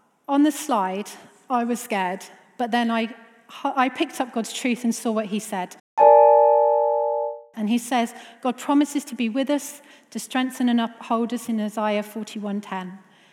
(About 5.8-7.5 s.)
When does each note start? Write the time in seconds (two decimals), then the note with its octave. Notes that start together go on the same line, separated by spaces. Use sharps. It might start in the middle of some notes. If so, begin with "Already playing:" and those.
5.98 A#4 D5 G#5 A5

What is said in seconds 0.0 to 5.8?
on the slide, I was scared, but then I, I picked up God's truth and saw what He said.